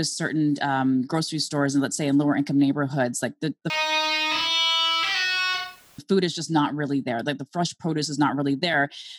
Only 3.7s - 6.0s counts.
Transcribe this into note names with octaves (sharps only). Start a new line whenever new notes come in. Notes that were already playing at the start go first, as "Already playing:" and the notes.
Already playing: D#4
E4
G4
F#4